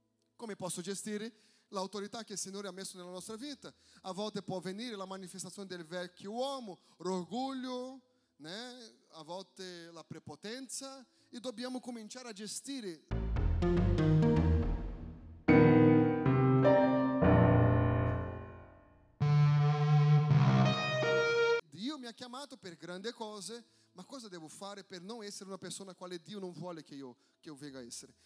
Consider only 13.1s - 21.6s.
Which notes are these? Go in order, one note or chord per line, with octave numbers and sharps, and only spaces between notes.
A1
E1
F3
G1
D#3
A#3
E2
E1
A#1 D#3 B3 C#7
C3
C4 D5 A#5
F1 A#1
D3
C2
D#5
A#4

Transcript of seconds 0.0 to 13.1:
Come posso gestire l'autorità che il Signore ha messo nella nostra vita? A volte può venire la manifestazione del vecchio uomo, l'orgoglio, né? a volte la prepotenza e dobbiamo cominciare a gestire.